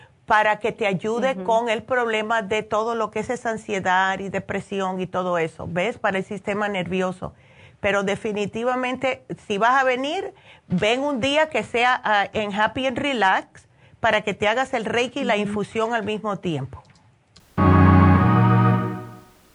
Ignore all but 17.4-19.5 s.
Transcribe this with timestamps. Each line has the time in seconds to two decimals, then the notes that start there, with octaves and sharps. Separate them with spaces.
17.57 F#2 D#3 G#3 C#4
18.15 A#2 F#3 D#4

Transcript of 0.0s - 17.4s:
para que te ayude con el problema de todo lo que es esa ansiedad y depresión y todo eso, ¿ves? Para el sistema nervioso. Pero definitivamente, si vas a venir, ven un día que sea ah, en Happy and Relax para que te hagas el Reiki y la infusión al mismo tiempo.